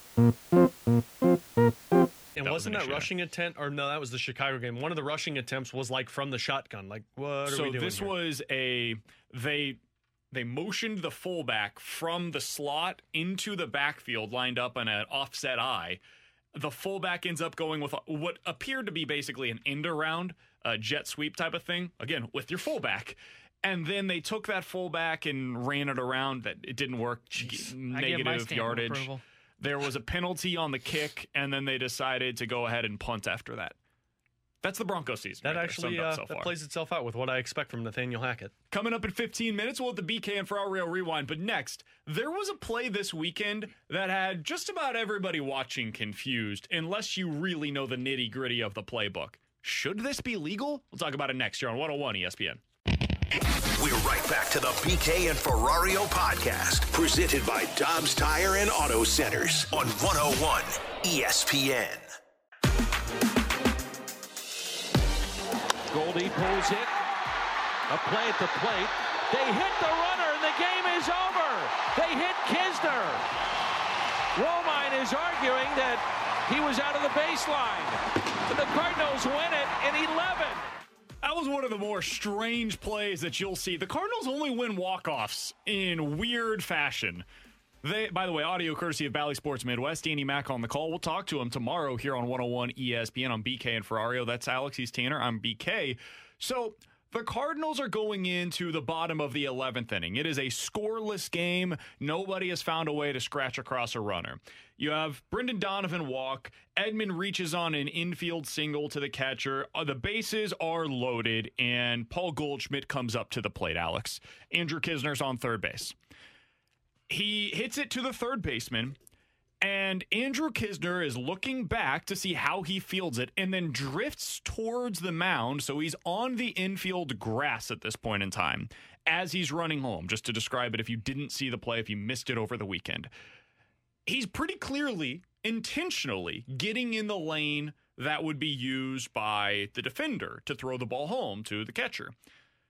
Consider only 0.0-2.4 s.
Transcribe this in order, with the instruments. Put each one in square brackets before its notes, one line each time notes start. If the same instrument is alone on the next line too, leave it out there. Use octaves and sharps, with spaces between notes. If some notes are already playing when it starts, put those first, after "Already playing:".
[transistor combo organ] A#2
F3 C4
A#2
F3 C4
A#2 A#4
F3 C4 G4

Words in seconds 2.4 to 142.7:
And that wasn't was that rushing attempt, or no, that was the Chicago game. One of the rushing attempts was like from the shotgun. Like, what are so we doing? this here? was a they they motioned the fullback from the slot into the backfield, lined up on an offset eye. The fullback ends up going with what appeared to be basically an end around a jet sweep type of thing, again, with your fullback. And then they took that fullback and ran it around. That it didn't work. My Negative yardage. There was a penalty on the kick, and then they decided to go ahead and punt after that. That's the Broncos season. That right actually summed uh, so that plays itself out with what I expect from Nathaniel Hackett. Coming up in 15 minutes, we'll have the BK and Ferrario rewind. But next, there was a play this weekend that had just about everybody watching confused, unless you really know the nitty gritty of the playbook. Should this be legal? We'll talk about it next year on 101 ESPN. We're right back to the BK and Ferrario podcast, presented by Dobbs Tire and Auto Centers on 101 ESPN. Goldie pulls it. A play at the plate. They hit the runner and the game is over. They hit Knizner. Romine is arguing that he was out of the baseline. The Cardinals win it in 11. That was one of the more strange plays that you'll see. The Cardinals only win walk-offs in weird fashion. They, by the way, audio courtesy of Bally Sports Midwest. Danny Mack on the call. We'll talk to him tomorrow here on 101 ESPN on BK and Ferrario. That's Alex. He's Tanner. I'm BK. So the Cardinals are going into the bottom of the 11th inning. It is a scoreless game. Nobody has found a way to scratch across a runner. You have Brendan Donovan walk. Edman reaches on an infield single to the catcher. Uh, The bases are loaded, and Paul Goldschmidt comes up to the plate, Alex. Andrew Knizner's on third base. He hits it to the third baseman, and Andrew Knizner is looking back to see how he fields it and then drifts towards the mound. So he's on the infield grass at this point in time as he's running home, just to describe it if you didn't see the play, if you missed it over the weekend. He's pretty clearly, intentionally getting in the lane that would be used by the defender to throw the ball home to the catcher.